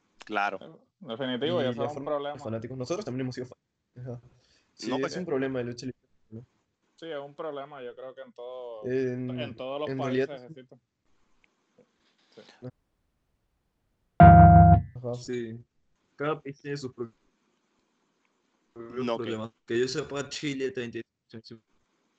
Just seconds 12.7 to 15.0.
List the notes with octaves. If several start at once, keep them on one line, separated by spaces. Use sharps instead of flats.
D2 G2 E3 F5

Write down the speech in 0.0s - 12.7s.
Claro. Definitivo, y eso es un problema. Fanáticos. Nosotros también hemos sido fanáticos. Sí, no, es pues, un problema de lucha libre. Sí, es un problema, yo creo que en, todo, en, todos los países existe. Sí.